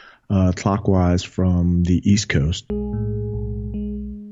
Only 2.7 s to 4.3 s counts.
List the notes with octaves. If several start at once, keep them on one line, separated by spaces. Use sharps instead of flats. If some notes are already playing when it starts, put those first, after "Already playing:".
Already playing: B1 G#3 G#4
A2
B1
G#3